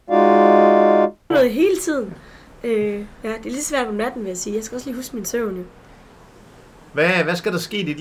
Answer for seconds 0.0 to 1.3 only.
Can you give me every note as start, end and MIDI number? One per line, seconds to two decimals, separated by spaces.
0.10 1.04 56
0.10 1.04 63
0.10 1.04 65
0.10 1.04 66
0.10 1.04 74
0.10 1.04 77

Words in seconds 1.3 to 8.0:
noget hele tiden. Øh, ja, det er lidt svært om natten, vil jeg sige. Jeg skal også lige huske min søvn jo. Hvad, hvad skal der ske i dit